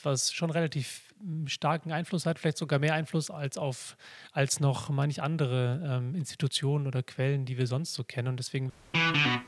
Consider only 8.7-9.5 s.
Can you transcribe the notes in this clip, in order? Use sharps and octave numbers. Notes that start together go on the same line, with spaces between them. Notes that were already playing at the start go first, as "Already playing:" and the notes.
E3
D3
B2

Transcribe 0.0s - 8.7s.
was schon relativ hm, starken Einfluss hat, vielleicht sogar mehr Einfluss als auf als noch manch andere ähm, Institutionen oder Quellen, die wir sonst so kennen. Und deswegen